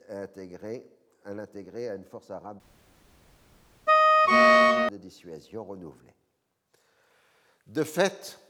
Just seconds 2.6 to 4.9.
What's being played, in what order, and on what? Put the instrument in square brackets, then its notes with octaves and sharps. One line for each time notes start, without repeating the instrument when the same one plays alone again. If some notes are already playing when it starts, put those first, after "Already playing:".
[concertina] D#5
[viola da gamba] A#3 F#4 D#5 [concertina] C#6